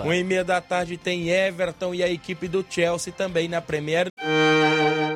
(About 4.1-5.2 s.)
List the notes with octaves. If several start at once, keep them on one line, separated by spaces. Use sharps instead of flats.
D#3 G5